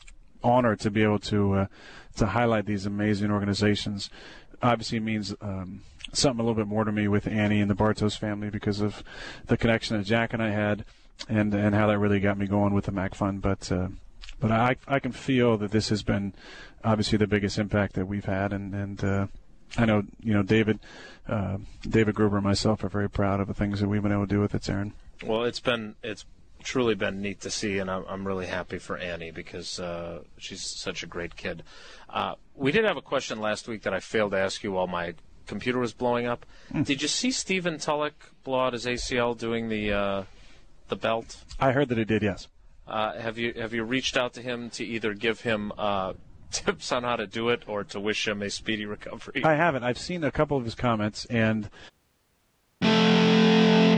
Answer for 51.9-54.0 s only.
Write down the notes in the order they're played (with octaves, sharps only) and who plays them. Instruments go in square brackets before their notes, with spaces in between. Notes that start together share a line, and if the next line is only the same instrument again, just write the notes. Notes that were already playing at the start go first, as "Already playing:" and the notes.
[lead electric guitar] F2 A3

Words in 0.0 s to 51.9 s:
honor to be able to uh, to highlight these amazing organizations. Obviously, means um, something a little bit more to me with Annie and the Bartosz family because of the connection that Jack and I had, and and how that really got me going with the MACC Fund. But but I, I can feel that this has been obviously the biggest impact that we've had, and and uh, I know you know David, uh, David Gruber and myself are very proud of the things that we've been able to do with it, Aaron. Well, it's been it's truly been neat to see, and I'm, I'm really happy for Annie because uh, she's such a great kid. Uh, we did have a question last week that I failed to ask you while my computer was blowing up. Mm. Did you see Stephen Tulloch blow out his ACL doing the uh, the belt? I heard that he did. Yes. Uh, have you have you reached out to him to either give him uh, tips on how to do it or to wish him a speedy recovery? I haven't. I've seen a couple of his comments, and